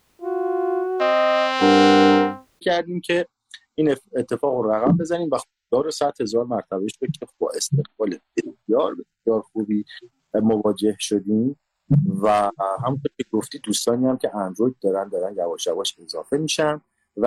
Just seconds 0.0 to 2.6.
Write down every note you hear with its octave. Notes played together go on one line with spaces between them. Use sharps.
F4 F#4
C4 D#5
G2 A#4 F#5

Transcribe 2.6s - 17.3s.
کردیم که این اتفاق رو رقم بزنیم و خدا رو 100 هزار مرتبه که با استقبال بسیار بسیار خوبی مواجه شدیم. و همونطور که گفتی دوستانی هم که اندروید دارن دارن یواش یواش اضافه میشن و